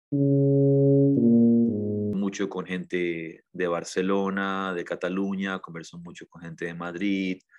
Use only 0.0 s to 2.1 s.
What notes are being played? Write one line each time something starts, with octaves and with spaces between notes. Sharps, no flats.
C#3
A#2
G#2